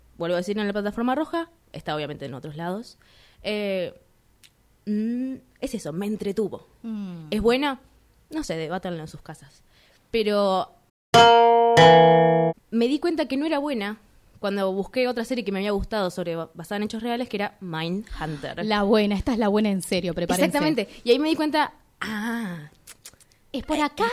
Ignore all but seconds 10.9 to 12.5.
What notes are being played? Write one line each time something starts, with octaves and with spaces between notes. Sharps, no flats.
A#3
E3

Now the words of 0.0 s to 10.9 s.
vuelvo a decir, en la plataforma roja, está obviamente en otros lados. Eh, mm, es eso, me entretuvo. Mm. ¿Es buena? No sé, debátanlo en sus casas. Pero